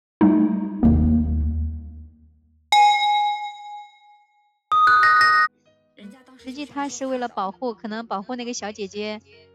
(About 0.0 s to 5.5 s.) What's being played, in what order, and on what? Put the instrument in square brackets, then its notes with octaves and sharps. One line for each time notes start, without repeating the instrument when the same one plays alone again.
[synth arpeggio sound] G3 A3 D#4
[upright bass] D#2 G3 [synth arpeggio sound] A#3
[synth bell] G#5
[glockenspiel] D#6
F#6
A#6
A#6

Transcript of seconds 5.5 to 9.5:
人家当时实际他是为了保护，可能保护那个小姐姐，